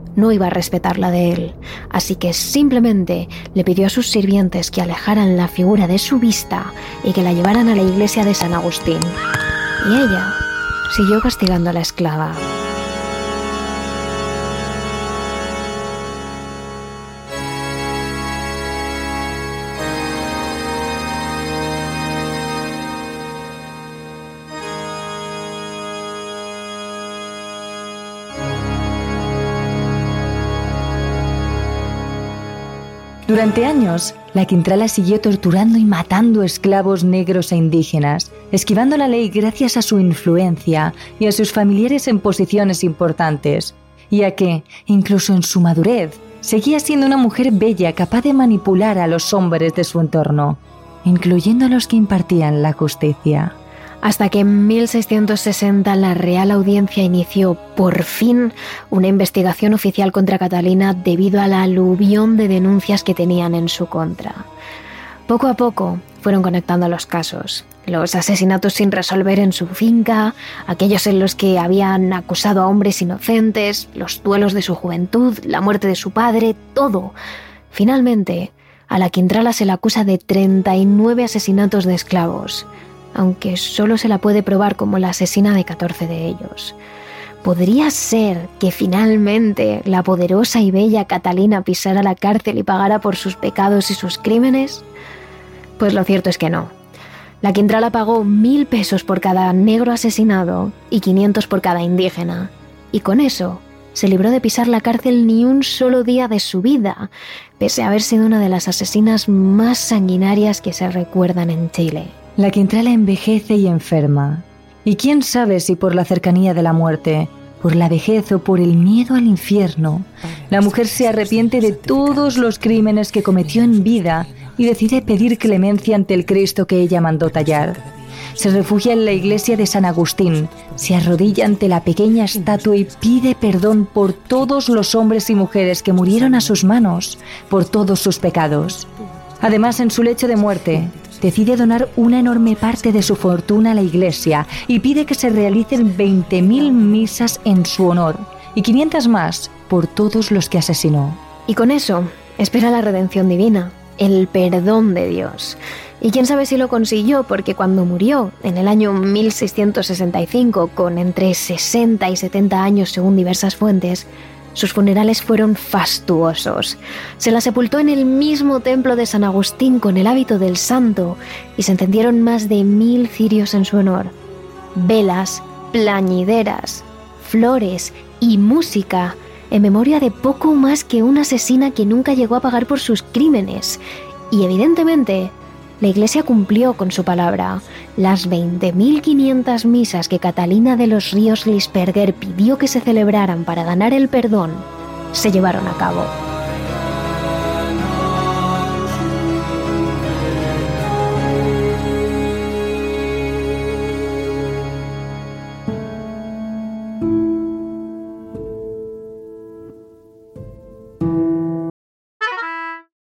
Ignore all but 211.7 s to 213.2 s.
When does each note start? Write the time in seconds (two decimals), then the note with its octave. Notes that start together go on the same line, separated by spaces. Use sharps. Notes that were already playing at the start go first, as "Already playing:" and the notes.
212.21 A4
212.27 B4
212.32 F#4
212.37 A#4
212.42 E4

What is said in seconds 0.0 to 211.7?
no iba a respetar la de él, así que simplemente le pidió a sus sirvientes que alejaran la figura de su vista y que la llevaran a la iglesia de San Agustín. Y ella siguió castigando a la esclava. Durante años, la Quintrala siguió torturando y matando esclavos negros e indígenas, esquivando la ley gracias a su influencia y a sus familiares en posiciones importantes, ya que, incluso en su madurez, seguía siendo una mujer bella capaz de manipular a los hombres de su entorno, incluyendo a los que impartían la justicia hasta que en 1660 la Real Audiencia inició por fin una investigación oficial contra Catalina debido a la aluvión de denuncias que tenían en su contra. Poco a poco fueron conectando los casos, los asesinatos sin resolver en su finca, aquellos en los que habían acusado a hombres inocentes, los duelos de su juventud, la muerte de su padre, todo. Finalmente, a la Quintrala se le acusa de 39 asesinatos de esclavos, aunque solo se la puede probar como la asesina de 14 de ellos. ¿Podría ser que finalmente la poderosa y bella Catalina pisara la cárcel y pagara por sus pecados y sus crímenes? Pues lo cierto es que no. La Quintrala pagó mil pesos por cada negro asesinado y 500 por cada indígena. Y con eso se libró de pisar la cárcel ni un solo día de su vida, pese a haber sido una de las asesinas más sanguinarias que se recuerdan en Chile. La Quintrala envejece y enferma. Y quién sabe si por la cercanía de la muerte, por la vejez o por el miedo al infierno, la mujer se arrepiente de todos los crímenes que cometió en vida y decide pedir clemencia ante el Cristo que ella mandó tallar. Se refugia en la iglesia de San Agustín, se arrodilla ante la pequeña estatua y pide perdón por todos los hombres y mujeres que murieron a sus manos, por todos sus pecados. Además, en su lecho de muerte, decide donar una enorme parte de su fortuna a la iglesia y pide que se realicen 20.000 misas en su honor y 500 más por todos los que asesinó. Y con eso espera la redención divina, el perdón de Dios. Y quién sabe si lo consiguió, porque cuando murió, en el año 1665, con entre 60 y 70 años según diversas fuentes, sus funerales fueron fastuosos. Se la sepultó en el mismo templo de San Agustín con el hábito del santo y se encendieron más de mil cirios en su honor. Velas, plañideras, flores y música en memoria de poco más que una asesina que nunca llegó a pagar por sus crímenes. Y evidentemente la Iglesia cumplió con su palabra. Las 20.500 misas que Catalina de los Ríos Lisperger pidió que se celebraran para ganar el perdón se llevaron a cabo.